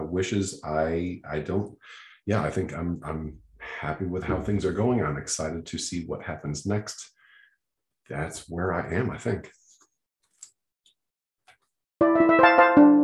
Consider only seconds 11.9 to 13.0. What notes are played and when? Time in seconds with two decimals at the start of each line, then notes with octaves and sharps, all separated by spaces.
12.01 E4 D5
12.15 E5
12.20 E4
12.29 E5
12.39 C5 F5 A5
12.58 C5 F5 A5
12.77 D4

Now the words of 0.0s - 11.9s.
wishes. I i don't yeah i think i'm i'm happy with how things are going i'm excited to see what happens next that's where i am i think